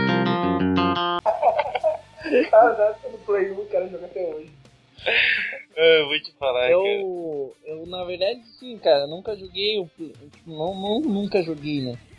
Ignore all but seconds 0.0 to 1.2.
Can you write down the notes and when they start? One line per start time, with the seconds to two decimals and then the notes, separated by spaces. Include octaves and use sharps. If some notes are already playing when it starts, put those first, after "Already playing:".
Already playing: C2 A#4
0.09 F3
0.26 F3
0.43 F#2
0.60 F#2
0.77 F3
0.96 F3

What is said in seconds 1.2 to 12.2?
Cara, na época do Play 1, o cara joga até hoje. Ah, eu vou te falar, cara. eu, eu, na verdade, sim, cara, nunca joguei o Play- não, não, nunca joguei, né?